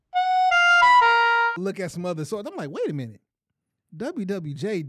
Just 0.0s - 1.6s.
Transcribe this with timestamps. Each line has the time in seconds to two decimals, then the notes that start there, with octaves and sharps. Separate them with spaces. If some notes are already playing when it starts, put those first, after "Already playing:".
0.15 F#5
0.51 F5
0.82 B5
1.01 A#4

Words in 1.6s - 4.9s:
look at some other sources. I'm like, wait a minute, WWJ